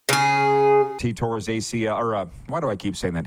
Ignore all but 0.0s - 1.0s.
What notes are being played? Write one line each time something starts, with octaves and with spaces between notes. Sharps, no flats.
C#3 G#4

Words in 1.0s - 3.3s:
He tore his ACL, or uh, why do I keep saying that?